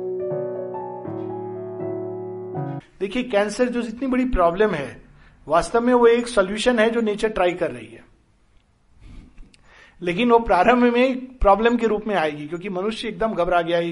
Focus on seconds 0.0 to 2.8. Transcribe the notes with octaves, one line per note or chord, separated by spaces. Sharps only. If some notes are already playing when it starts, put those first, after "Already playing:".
Already playing: B2 F#3 C#5
D5
B2 F#3 C#5
C#5
A5
G#5
A2 F#3
G#5
E5
A2 F#3 E5
C#3 E3 F#5